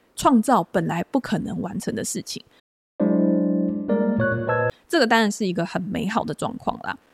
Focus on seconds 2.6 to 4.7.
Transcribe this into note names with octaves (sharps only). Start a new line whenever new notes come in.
F#3 G#3 D4 E4 C5 D5
G3 G#3 A#3 A#4 D5
A#2 C#5 F#6
A#2
B4 C5 D#5 A5 E6 G#6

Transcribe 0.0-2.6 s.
创造本来不可能完成的事情，